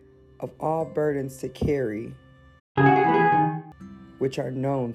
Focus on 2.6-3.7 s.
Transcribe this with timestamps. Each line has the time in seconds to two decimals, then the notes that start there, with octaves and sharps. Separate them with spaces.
2.77 C#3 G#4
2.86 F#4
2.96 G#4
3.04 E3 B3
3.14 G#4
3.32 D#3